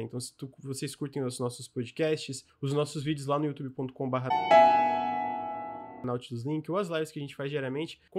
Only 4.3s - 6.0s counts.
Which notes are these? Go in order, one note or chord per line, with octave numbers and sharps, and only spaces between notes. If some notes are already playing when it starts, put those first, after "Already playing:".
Already playing: F#5 A5
E5 G#5